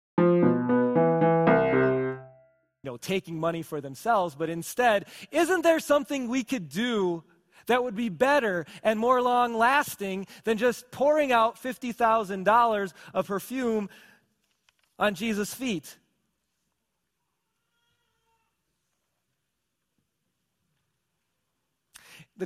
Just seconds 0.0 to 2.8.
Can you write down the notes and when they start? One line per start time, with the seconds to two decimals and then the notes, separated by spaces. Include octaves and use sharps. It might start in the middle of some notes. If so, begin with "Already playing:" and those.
0.18 F3
0.43 B2
0.69 B3
0.95 E3
1.21 E3
1.47 C2
1.73 C3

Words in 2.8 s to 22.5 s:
know, taking money for themselves, but instead, isn't there something we could do that would be better and more long lasting than just pouring out $50,000 of perfume on Jesus' feet? The